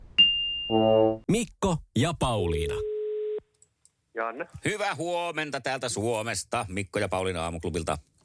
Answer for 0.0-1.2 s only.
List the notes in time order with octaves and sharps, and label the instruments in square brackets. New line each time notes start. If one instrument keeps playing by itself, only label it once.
[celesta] F7
[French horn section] A2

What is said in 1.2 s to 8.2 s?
Mikko ja Pauliina. Janne. Hyvää huomenta täältä Suomesta. Mikko ja Pauliina aamuklubilta.